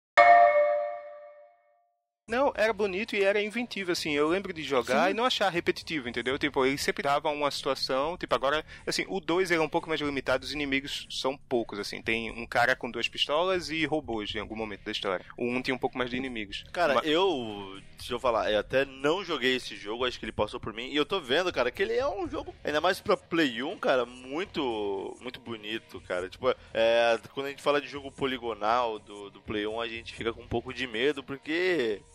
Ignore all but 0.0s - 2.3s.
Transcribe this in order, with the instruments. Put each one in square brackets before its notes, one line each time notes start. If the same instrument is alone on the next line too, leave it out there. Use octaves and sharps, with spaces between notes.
[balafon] D5 F5 D6